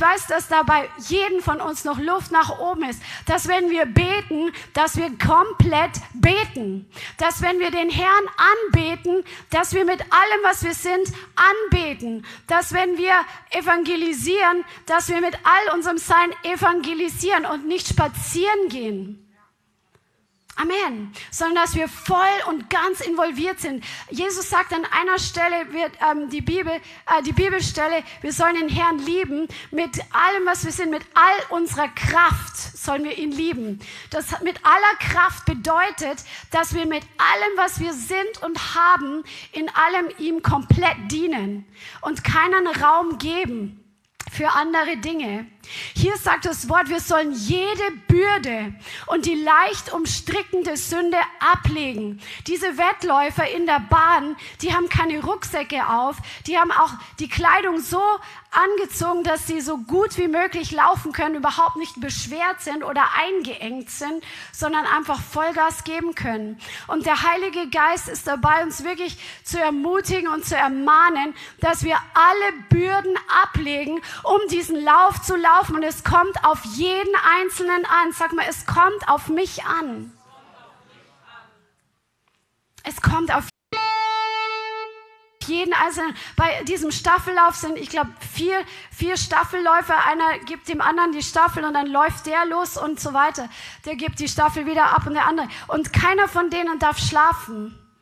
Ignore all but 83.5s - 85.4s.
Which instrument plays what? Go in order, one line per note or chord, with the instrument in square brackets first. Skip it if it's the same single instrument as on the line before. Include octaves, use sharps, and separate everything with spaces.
[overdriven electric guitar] A4 A5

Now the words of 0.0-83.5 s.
weiß, dass da bei jedem von uns noch Luft nach oben ist, dass wenn wir beten, dass wir komplett beten, dass wenn wir den Herrn anbeten, dass wir mit allem, was wir sind, anbeten, dass wenn wir evangelisieren, dass wir mit all unserem Sein evangelisieren und nicht spazieren gehen sehen. Amen. Sondern dass wir voll und ganz involviert sind. Jesus sagt an einer Stelle, wird ähm, die Bibel, äh, die Bibelstelle, wir sollen den Herrn lieben mit allem, was wir sind, mit all unserer Kraft sollen wir ihn lieben. Das mit aller Kraft bedeutet, dass wir mit allem, was wir sind und haben, in allem ihm komplett dienen und keinen Raum geben für andere Dinge. Hier sagt das Wort, wir sollen jede Bürde und die leicht umstrickende Sünde ablegen. Diese Wettläufer in der Bahn, die haben keine Rucksäcke auf, die haben auch die Kleidung so angezogen, dass sie so gut wie möglich laufen können, überhaupt nicht beschwert sind oder eingeengt sind, sondern einfach Vollgas geben können. Und der Heilige Geist ist dabei, uns wirklich zu ermutigen und zu ermahnen, dass wir alle Bürden ablegen, um diesen Lauf zu laufen. Und es kommt auf jeden Einzelnen an. Sag mal, es kommt auf mich an. Es kommt auf